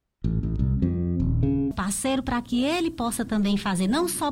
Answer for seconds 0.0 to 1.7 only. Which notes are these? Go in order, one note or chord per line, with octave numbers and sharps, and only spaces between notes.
A1
A1
C2
F2
D#1
C#3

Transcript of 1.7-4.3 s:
parceiro para que ele possa também fazer, não só